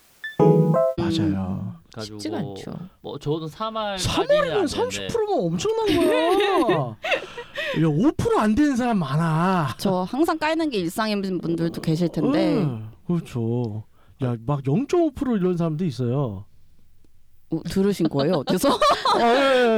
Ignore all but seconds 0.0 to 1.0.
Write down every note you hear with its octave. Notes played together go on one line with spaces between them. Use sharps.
A6
D#3 E3 F#3 A3 G#4 B4
C5 E5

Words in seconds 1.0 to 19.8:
맞아요. 가지고 쉽지가 않죠. 뭐 저는 3할 3월이면 30%면 엄청난 거야. 야, 5%안 되는 사람 많아. 저 항상 까이는 게 일상인 분들도 계실 텐데 응, 그렇죠. 야, 막 0.5% 이런 사람도 있어요. 어, 들으신 거예요? 어디서? 예.